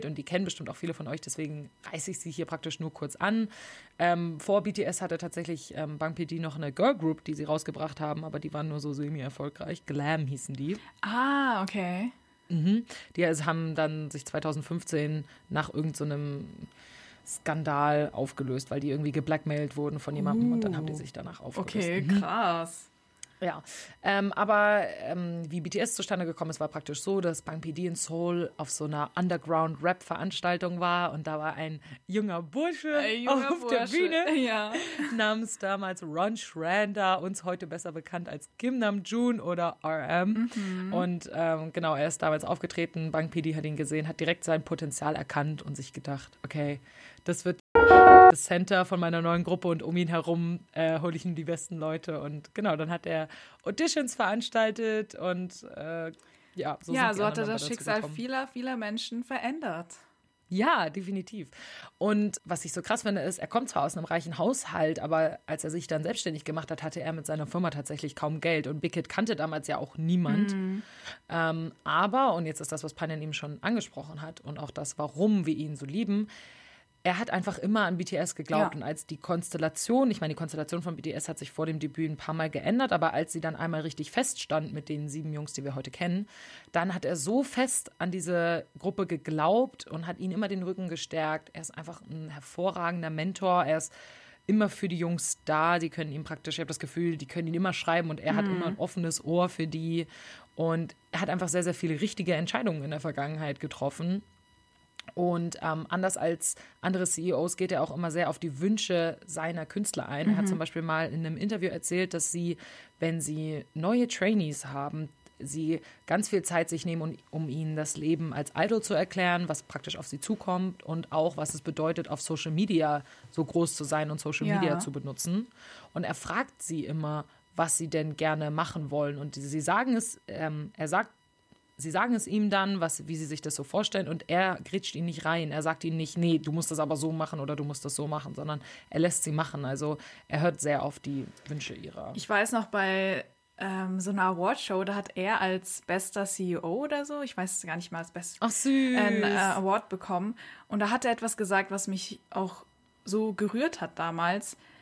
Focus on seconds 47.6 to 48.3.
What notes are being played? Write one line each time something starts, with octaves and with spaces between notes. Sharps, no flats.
A#4
F#4
F#4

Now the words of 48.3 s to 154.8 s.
das Center von meiner neuen Gruppe und um ihn herum äh, hole ich ihm die besten Leute. Und genau, dann hat er Auditions veranstaltet und äh, ja, so ja, so hat er das Schicksal gekommen. vieler, vieler Menschen verändert. Ja, definitiv. Und was ich so krass finde, ist, er kommt zwar aus einem reichen Haushalt, aber als er sich dann selbstständig gemacht hat, hatte er mit seiner Firma tatsächlich kaum Geld. Und Hit kannte damals ja auch niemand. Ähm, aber, und jetzt ist das, was Panin ihm schon angesprochen hat und auch das, warum wir ihn so lieben, er hat einfach immer an BTS geglaubt. Ja. Und als die Konstellation, ich meine, die Konstellation von BTS hat sich vor dem Debüt ein paar Mal geändert, aber als sie dann einmal richtig feststand mit den sieben Jungs, die wir heute kennen, dann hat er so fest an diese Gruppe geglaubt und hat ihnen immer den Rücken gestärkt. Er ist einfach ein hervorragender Mentor. Er ist immer für die Jungs da. Die können ihm praktisch, ich habe das Gefühl, die können ihn immer schreiben und er hat immer ein offenes Ohr für die. Und er hat einfach sehr, sehr viele richtige Entscheidungen in der Vergangenheit getroffen. Und ähm, anders als andere CEOs geht er auch immer sehr auf die Wünsche seiner Künstler ein. Er hat zum Beispiel mal in einem Interview erzählt, dass sie, wenn sie neue Trainees haben, sie ganz viel Zeit sich nehmen, um, um ihnen das Leben als Idol zu erklären, was praktisch auf sie zukommt und auch, was es bedeutet, auf Social Media so groß zu sein und Social Ja. Media zu benutzen. Und er fragt sie immer, was sie denn gerne machen wollen. Und sie sagen es, ähm, er sagt, sie sagen es ihm dann, was, wie sie sich das so vorstellen, und er grätscht ihn nicht rein. Er sagt ihnen nicht, nee, du musst das aber so machen oder du musst das so machen, sondern er lässt sie machen. Also er hört sehr auf die Wünsche ihrer. Ich weiß noch bei ähm, so einer Awardshow, da hat er als bester CEO oder so, ich weiß es gar nicht mal, als best Ach süß. einen äh, Award bekommen. Und da hat er etwas gesagt, was mich auch so gerührt hat damals,